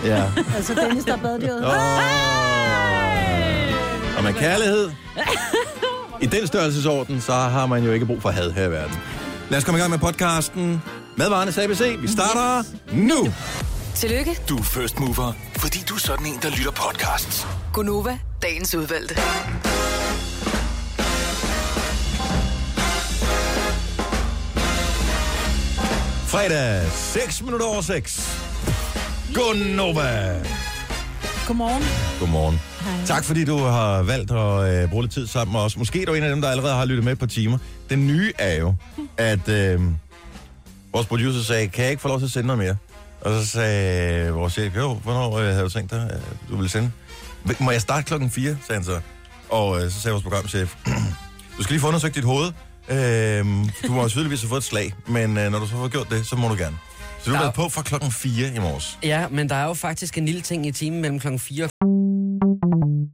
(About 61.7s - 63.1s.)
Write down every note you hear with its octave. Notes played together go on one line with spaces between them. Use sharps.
G3
G3
F3
E3
D3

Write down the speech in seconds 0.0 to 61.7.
Ja. Altså Dennis, der er badedyret. Oh. Og med kærlighed, i den størrelsesorden, så har man jo ikke brug for had her i verden. Lad os komme i gang med podcasten. Madvarenes ABC. Vi starter nu. Tillykke, Du er first mover, fordi du er sådan en, der lytter podcasts. Gunova, dagens udvalgte. Fredag, 6 minutter over 6. Godnova. Godmorgen. Godmorgen. Tak fordi du har valgt at øh, bruge lidt tid sammen med os. Måske er du en af dem, der allerede har lyttet med på timer. Den nye er jo, at øh, vores producer sagde, kan jeg ikke få lov til at sende noget mere? Og så sagde vores chef, jo, hvornår øh, havde du tænkt dig, at du ville sende? Må jeg starte klokken 4, sagde han så. Og øh, så sagde vores programchef, du skal lige få undersøgt dit hoved. Øh, du må tydeligvis have fået et slag, men øh, når du så har gjort det, så må du gerne. Så du har været på fra klokken 4 i morges. Ja, men der er jo faktisk en lille ting i timen mellem klokken 4 og